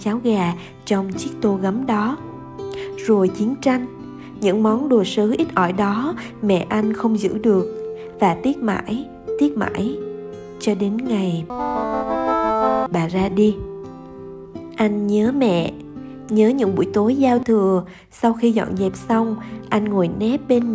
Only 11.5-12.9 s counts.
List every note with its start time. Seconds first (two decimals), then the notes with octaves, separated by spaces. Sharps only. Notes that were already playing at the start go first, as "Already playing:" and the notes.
Already playing: B3
11.58 D4
11.75 A3
11.92 C4
12.09 E4
12.27 A4
12.43 A3
12.61 C4